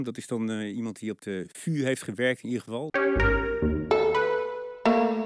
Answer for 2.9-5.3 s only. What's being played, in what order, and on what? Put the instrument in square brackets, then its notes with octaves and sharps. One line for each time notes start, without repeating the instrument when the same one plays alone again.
[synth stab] C#4 G4
G#1 A#4
D#2
[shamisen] A4
[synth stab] B4
[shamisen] A3 A#3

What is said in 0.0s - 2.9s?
Dat is dan eh, iemand die op de VU heeft gewerkt in ieder geval.